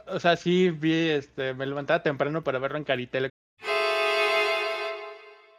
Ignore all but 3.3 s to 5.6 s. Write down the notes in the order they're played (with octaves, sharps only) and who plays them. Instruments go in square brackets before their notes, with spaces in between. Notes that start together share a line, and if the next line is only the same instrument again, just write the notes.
[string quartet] F#4 G#4 A4 C5 E5 F5